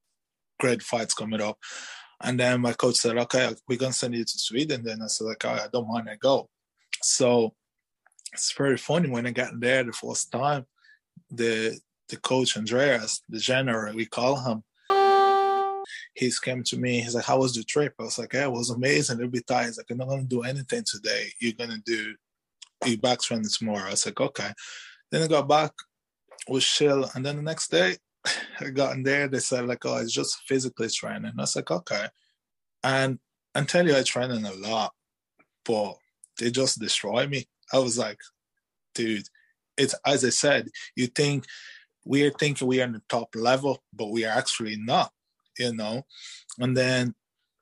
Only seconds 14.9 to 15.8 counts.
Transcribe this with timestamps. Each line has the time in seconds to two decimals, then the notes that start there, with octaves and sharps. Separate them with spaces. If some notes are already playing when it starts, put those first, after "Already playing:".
Already playing: G4